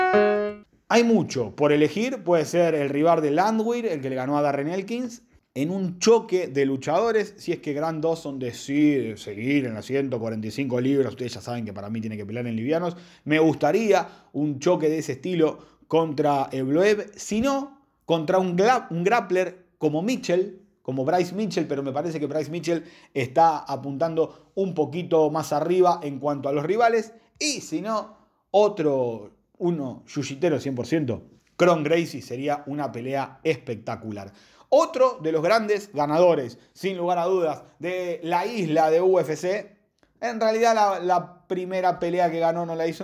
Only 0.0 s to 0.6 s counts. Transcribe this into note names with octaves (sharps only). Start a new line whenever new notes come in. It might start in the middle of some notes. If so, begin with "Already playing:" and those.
Already playing: F#4
G#3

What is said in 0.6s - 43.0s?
Hay mucho por elegir, puede ser el rival de Landwehr, el que le ganó a Darren Elkins, en un choque de luchadores, si es que Grant Dawson decide seguir en las 145 libras, ustedes ya saben que para mí tiene que pelear en livianos, me gustaría un choque de ese estilo contra Evloev, si no, contra un, un grappler como Mitchell, como Bryce Mitchell, pero me parece que Bryce Mitchell está apuntando un poquito más arriba en cuanto a los rivales, y si no, otro, uno, yuyitero 100%, Cron Gracie sería una pelea espectacular. Otro de los grandes ganadores, sin lugar a dudas, de la isla de UFC. En realidad la, primera pelea que ganó no la hizo